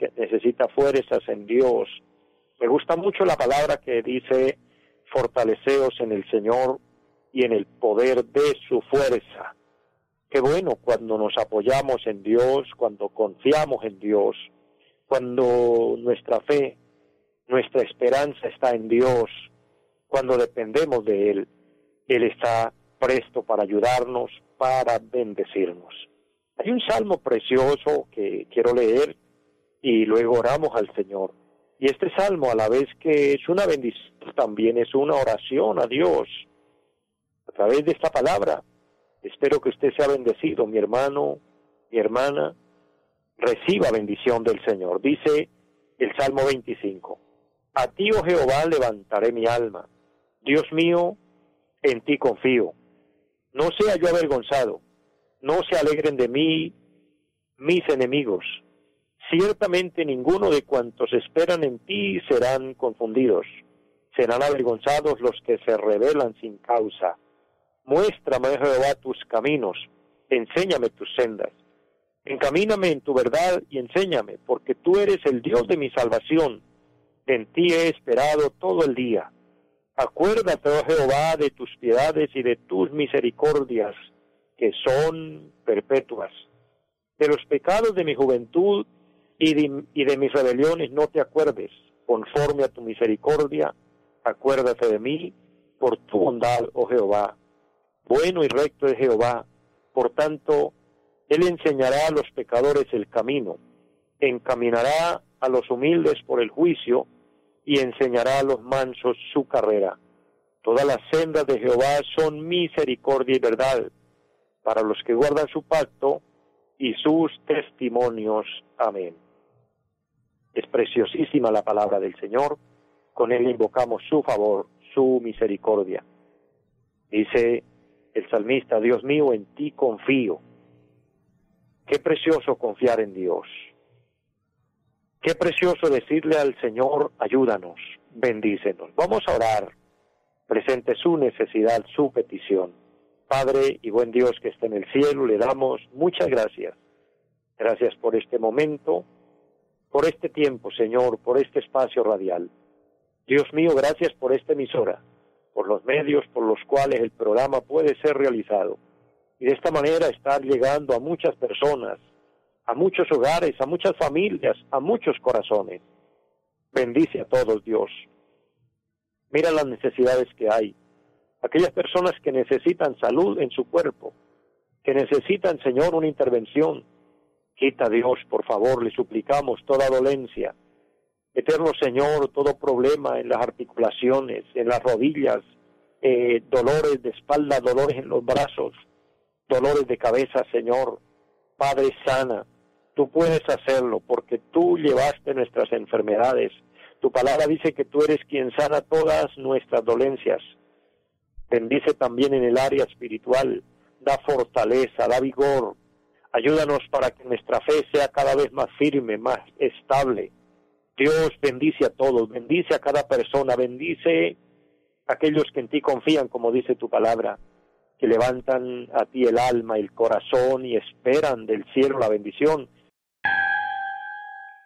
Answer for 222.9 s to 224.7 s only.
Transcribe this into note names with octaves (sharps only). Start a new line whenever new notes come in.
G5 G#5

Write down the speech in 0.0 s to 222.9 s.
necesita fuerzas en Dios, me gusta mucho la palabra que dice fortaleceos en el Señor y en el poder de su fuerza. Qué bueno cuando nos apoyamos en Dios, cuando confiamos en Dios, cuando nuestra fe, nuestra esperanza está en Dios, cuando dependemos de Él, Él está presto para ayudarnos, para bendecirnos. Hay un salmo precioso que quiero leer y luego oramos al Señor. Y este salmo, a la vez que es una bendición, también es una oración a Dios. A través de esta palabra, espero que usted sea bendecido, mi hermano, mi hermana, reciba bendición del Señor. Dice el Salmo 25, A ti, oh Jehová, levantaré mi alma. Dios mío, en ti confío. No sea yo avergonzado, no se alegren de mí mis enemigos Ciertamente ninguno de cuantos esperan en ti serán confundidos, serán avergonzados los que se rebelan sin causa. Muéstrame, Jehová, tus caminos, enséñame tus sendas. Encamíname en tu verdad y enséñame, porque tú eres el Dios de mi salvación. En ti he esperado todo el día. Acuérdate, oh Jehová, de tus piedades y de tus misericordias, que son perpetuas. De los pecados de mi juventud y de, mis rebeliones no te acuerdes, conforme a tu misericordia, acuérdate de mí por tu bondad, oh Jehová. Bueno y recto es Jehová, por tanto, Él enseñará a los pecadores el camino, encaminará a los humildes por el juicio y enseñará a los mansos su carrera. Todas las sendas de Jehová son misericordia y verdad para los que guardan su pacto y sus testimonios. Amén. Es preciosísima la palabra del Señor, con él invocamos su favor, su misericordia. Dice el salmista, Dios mío, en ti confío. Qué precioso confiar en Dios. Qué precioso decirle al Señor, ayúdanos, bendícenos. Vamos a orar, presente su necesidad, su petición. Padre y buen Dios que está en el cielo, le damos muchas gracias. Gracias por este momento, por este tiempo, Señor, por este espacio radial. Dios mío, gracias por esta emisora, por los medios por los cuales el programa puede ser realizado. Y de esta manera estar llegando a muchas personas, a muchos hogares, a muchas familias, a muchos corazones. Bendice a todos, Dios. Mira las necesidades que hay. Aquellas personas que necesitan salud en su cuerpo, que necesitan, Señor, una intervención, Quita Dios, por favor, le suplicamos toda dolencia, Eterno Señor, todo problema en las articulaciones, en las rodillas, eh, dolores de espalda, dolores en los brazos, dolores de cabeza, Señor. Padre sana, tú puedes hacerlo porque tú llevaste nuestras enfermedades. Tu palabra dice que tú eres quien sana todas nuestras dolencias. Bendice también en el área espiritual, da fortaleza, da vigor. Ayúdanos para que nuestra fe sea cada vez más firme, más estable Dios bendice a todos, bendice a cada persona, bendice a aquellos que en ti confían, como dice tu palabra, que levantan a ti el alma, el corazón y esperan del cielo la bendición.